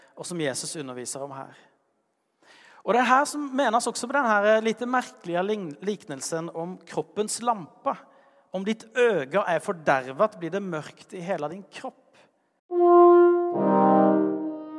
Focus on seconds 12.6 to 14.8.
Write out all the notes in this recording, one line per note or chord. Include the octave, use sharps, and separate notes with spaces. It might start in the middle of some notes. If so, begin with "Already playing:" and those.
F4
C3 D#3 G3 D#4
D#4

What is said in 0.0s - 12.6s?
og som Jesus underviser om her. Og Det er her som menes også med denne litt märkliga liknelsen om kroppens lampe. Om ditt øye er fordervet, blir det mørkt i hele din kropp.